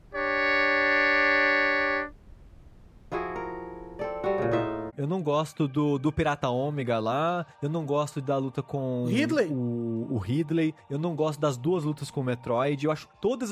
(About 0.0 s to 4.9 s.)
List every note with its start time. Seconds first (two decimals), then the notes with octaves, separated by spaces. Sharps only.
0.14 D4 G4 C#5
3.12 F3 E4 F#4 G#4
3.36 A#4
3.99 C4 A4 D5
4.24 G3 F#4
4.38 A#2 C#3
4.51 A2 D#4 F4 E5